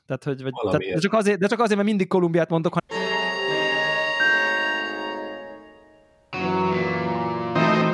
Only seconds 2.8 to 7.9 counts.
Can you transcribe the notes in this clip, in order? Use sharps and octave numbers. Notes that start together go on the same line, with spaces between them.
C3 F#3 G#3 A4 C#5 A#5
D3 D#3 G#3
G#1 C#3 A3 D#4 G6
F#2 E3 F#3
A#2
C6
E3 A3 C4 D#4 F#4 A4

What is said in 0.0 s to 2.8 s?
Tehát, hogy, vagy, tehát, de, csak azért, de csak azért, mert mindig Kolumbiát mondok, ha